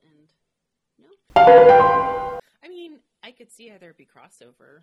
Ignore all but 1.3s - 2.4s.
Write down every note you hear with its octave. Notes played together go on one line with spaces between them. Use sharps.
F5
B4
B4
G5
C6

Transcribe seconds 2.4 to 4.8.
I mean, I could see how there'd be crossover.